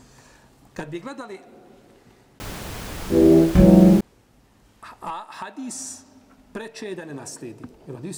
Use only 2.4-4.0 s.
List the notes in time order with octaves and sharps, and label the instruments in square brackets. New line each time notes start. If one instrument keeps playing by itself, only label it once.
[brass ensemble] E2 E3 G3
[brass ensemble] A#1 E3 F#3 [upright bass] G#3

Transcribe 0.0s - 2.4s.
Kad bi gledali